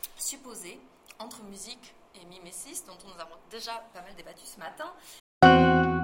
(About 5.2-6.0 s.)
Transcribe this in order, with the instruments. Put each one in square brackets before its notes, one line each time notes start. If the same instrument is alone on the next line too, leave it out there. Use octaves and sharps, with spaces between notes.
[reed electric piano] E2 F#6 [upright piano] C4 [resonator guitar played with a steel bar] F#4 [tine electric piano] F#5